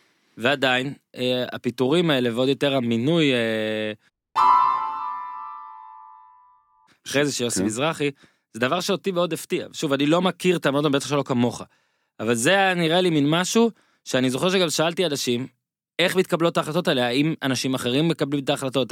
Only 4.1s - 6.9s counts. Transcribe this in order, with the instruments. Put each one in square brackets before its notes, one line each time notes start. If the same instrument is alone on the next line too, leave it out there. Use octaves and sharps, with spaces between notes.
[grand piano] A5 B5 C6 D6 E6